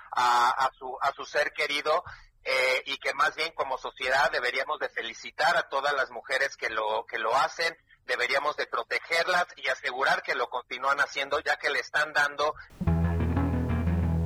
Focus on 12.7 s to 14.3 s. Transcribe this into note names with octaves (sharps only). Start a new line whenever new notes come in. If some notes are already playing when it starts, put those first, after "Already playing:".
F#3
E2 E3
E2
B2 A#3
B3
E2 C#4
B2 B3
E2 A#3
E2 F#3
B2 E3